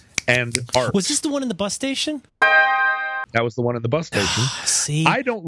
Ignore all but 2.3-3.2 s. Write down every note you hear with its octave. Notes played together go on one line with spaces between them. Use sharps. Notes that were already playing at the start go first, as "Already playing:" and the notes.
C5 D#5 G5